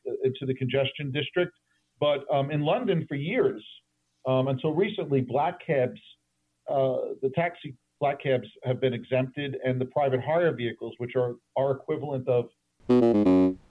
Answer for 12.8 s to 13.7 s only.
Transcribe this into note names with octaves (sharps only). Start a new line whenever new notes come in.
B2
A#2
G#2
F#2